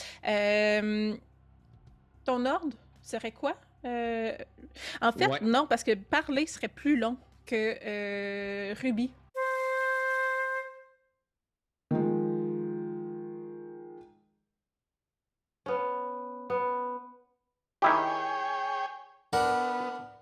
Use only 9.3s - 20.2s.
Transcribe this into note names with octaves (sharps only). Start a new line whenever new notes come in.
C5
D#3 F3 G#3
B3 C#4
B3
D#3 E4 G4 G#4 C#5 G5
B3 D4 A#4 F#5